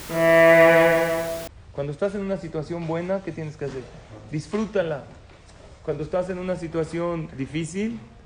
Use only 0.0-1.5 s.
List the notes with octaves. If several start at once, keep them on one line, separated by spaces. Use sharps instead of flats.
E3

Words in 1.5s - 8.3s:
Cuando estás en una situación buena, ¿qué tienes que hacer? Disfrútala. Cuando estás en una situación difícil,